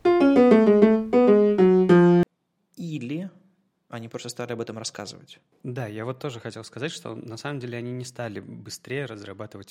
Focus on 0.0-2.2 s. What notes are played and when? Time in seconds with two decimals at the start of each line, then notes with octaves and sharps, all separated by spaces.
0.05 F4
0.20 C#4
0.36 B3
0.51 A3
0.66 G#3
0.82 A3
1.13 B3
1.27 G#3
1.58 F#3
1.89 F3